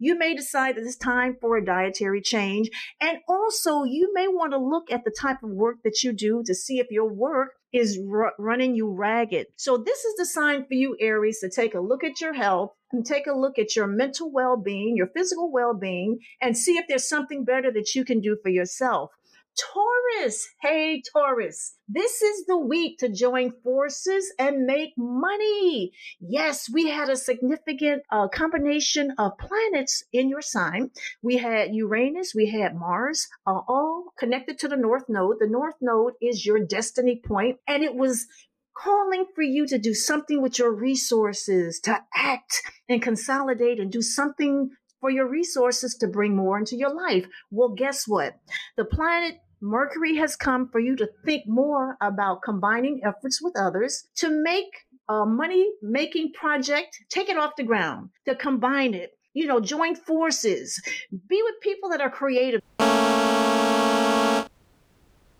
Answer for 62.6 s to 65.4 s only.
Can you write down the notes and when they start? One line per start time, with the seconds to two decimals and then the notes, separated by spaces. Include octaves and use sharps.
62.80 A3 A#3 C#4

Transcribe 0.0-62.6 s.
You may decide that it's time for a dietary change. And also you may want to look at the type of work that you do to see if your work is r- running you ragged. So this is the sign for you, Aries, to take a look at your health and take a look at your mental well-being, your physical well-being, and see if there's something better that you can do for yourself. Taurus. Hey, Taurus. This is the week to join forces and make money. Yes, we had a significant uh, combination of planets in your sign. We had Uranus, we had Mars, uh, all connected to the North Node. The North Node is your destiny point, and it was calling for you to do something with your resources, to act and consolidate and do something for your resources to bring more into your life. Well, guess what? The planet Mercury has come for you to think more about combining efforts with others to make a money making project, take it off the ground, to combine it. You know, join forces, be with people that are creative.